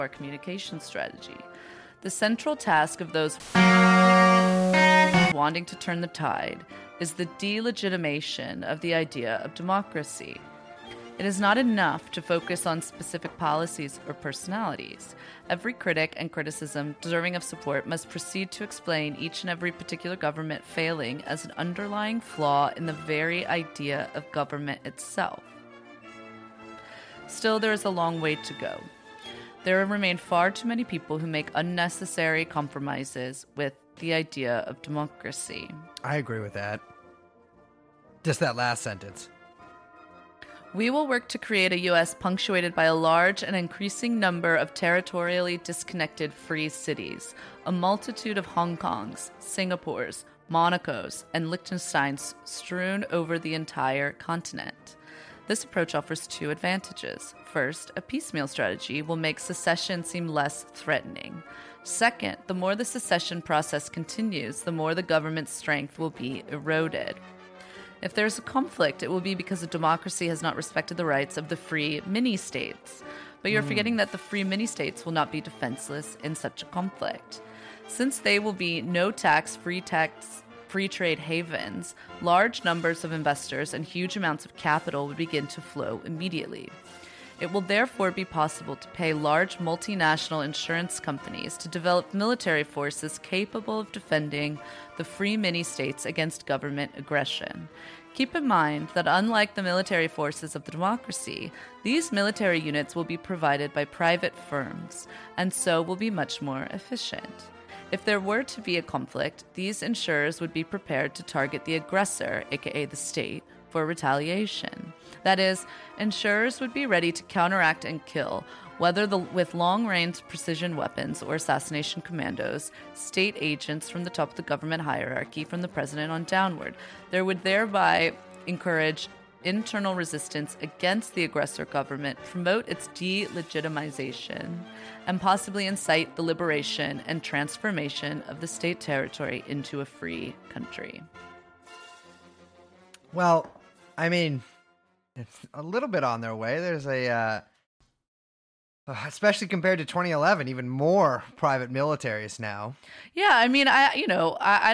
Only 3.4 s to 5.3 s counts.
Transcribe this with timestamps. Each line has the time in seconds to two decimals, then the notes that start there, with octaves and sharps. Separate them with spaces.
3.55 F#3 A#3
4.74 D#4
5.14 F3 F#4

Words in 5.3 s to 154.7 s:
wanting to turn the tide is the delegitimation of the idea of democracy. It is not enough to focus on specific policies or personalities. Every critic and criticism deserving of support must proceed to explain each and every particular government failing as an underlying flaw in the very idea of government itself. Still, there is a long way to go. There remain far too many people who make unnecessary compromises with the idea of democracy. I agree with that. Just that last sentence. We will work to create a U.S. punctuated by a large and increasing number of territorially disconnected free cities, a multitude of Hong Kongs, Singapores, Monacos, and Liechtensteins strewn over the entire continent. This approach offers two advantages. First, a piecemeal strategy will make secession seem less threatening. Second, the more the secession process continues, the more the government's strength will be eroded. If there's a conflict, it will be because a democracy has not respected the rights of the free mini states. But you're mm. forgetting that the free mini states will not be defenseless in such a conflict. Since they will be no tax, free tax, free trade havens, large numbers of investors and huge amounts of capital would begin to flow immediately. It will therefore be possible to pay large multinational insurance companies to develop military forces capable of defending the free mini states against government aggression. Keep in mind that unlike the military forces of the democracy, these military units will be provided by private firms and so will be much more efficient. If there were to be a conflict, these insurers would be prepared to target the aggressor, aka the state, for retaliation. That is, insurers would be ready to counteract and kill, whether the, with long range precision weapons or assassination commandos, state agents from the top of the government hierarchy, from the president on downward. There would thereby encourage internal resistance against the aggressor government, promote its delegitimization, and possibly incite the liberation and transformation of the state territory into a free country. Well, I mean, it's a little bit on their way. There's a, uh, especially compared to 2011, even more private militaries now. Yeah, I mean, I you know, I, I